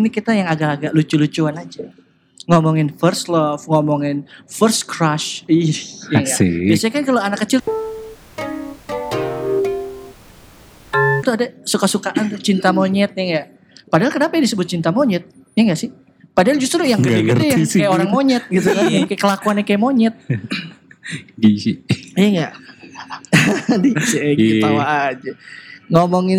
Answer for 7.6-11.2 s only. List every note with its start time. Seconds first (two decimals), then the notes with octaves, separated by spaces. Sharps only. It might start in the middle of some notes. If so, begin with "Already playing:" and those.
7.67 A4
8.38 C#4 D#4
8.89 B3 D4
9.11 C3 D#3 F4
9.65 F4
10.93 C#3 G#4 A5 C6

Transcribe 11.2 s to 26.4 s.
tuh ada suka-sukaan tuh cinta monyet nih ya. Padahal kenapa yang disebut cinta monyet? Ya enggak sih? Padahal justru yang Nggak gede-gede yang sih kayak orang monyet gitu kan. yang kayak kelakuannya kayak monyet. Gizi. Iya enggak? Di Iya. ketawa aja. Ngomongin